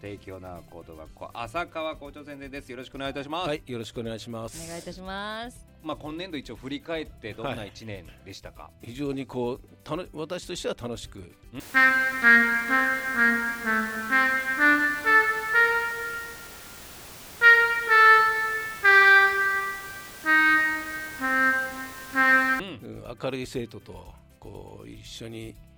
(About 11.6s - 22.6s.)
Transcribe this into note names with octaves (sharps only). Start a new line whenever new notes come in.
C4
A#3
C4
A#3
A3
C4
D4
A4
A#4
A#4
A4
G4
D#4
C4
C4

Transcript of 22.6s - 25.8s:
うん明るい生徒とこう一緒に